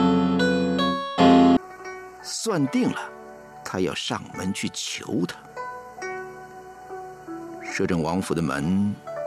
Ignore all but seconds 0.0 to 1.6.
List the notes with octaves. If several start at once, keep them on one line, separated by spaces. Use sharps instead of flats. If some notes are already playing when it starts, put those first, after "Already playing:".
Already playing: F2 C#3 F#3 A4
B4
C#5
F2 C3 F3 G#3